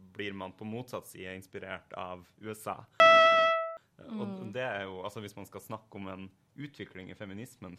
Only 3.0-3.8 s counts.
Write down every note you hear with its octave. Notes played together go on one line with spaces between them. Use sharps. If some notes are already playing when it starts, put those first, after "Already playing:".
Already playing: E5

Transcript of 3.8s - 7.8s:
Eh, Og det er jo, altså hvis man skal snakke om en utvikling i feminismen